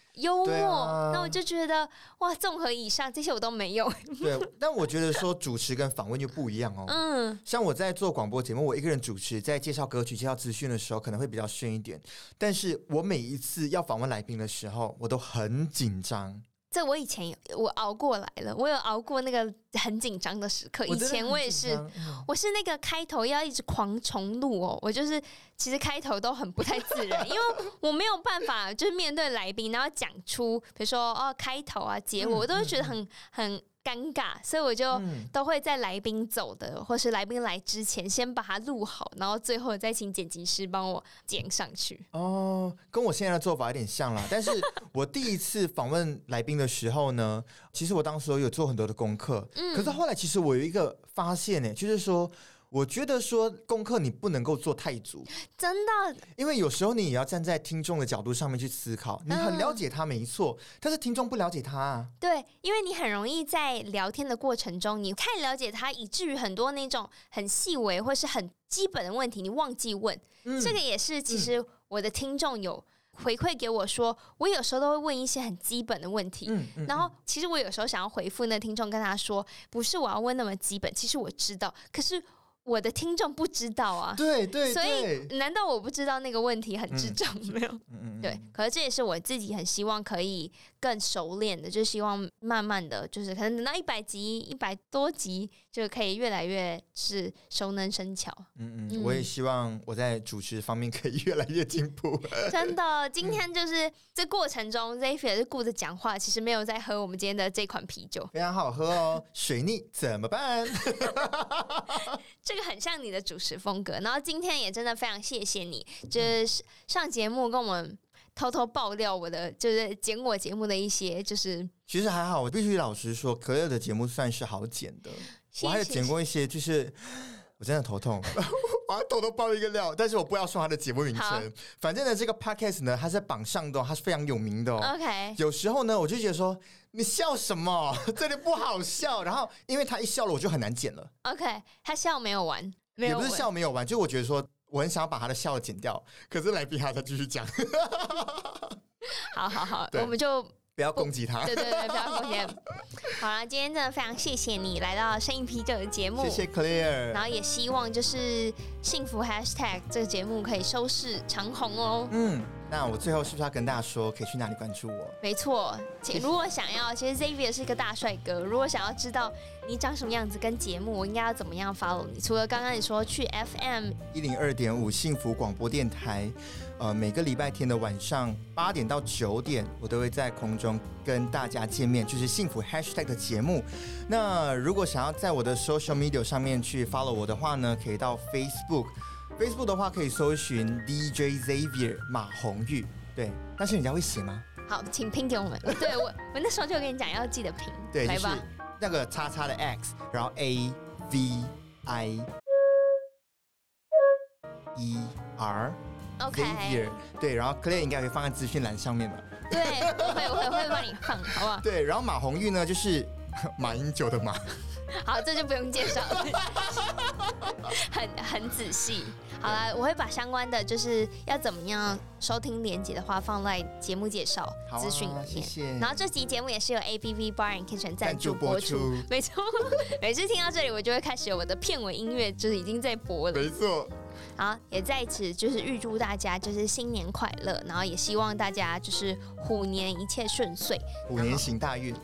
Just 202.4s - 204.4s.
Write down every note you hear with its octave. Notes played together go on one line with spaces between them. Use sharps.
C#5
D#5
C#5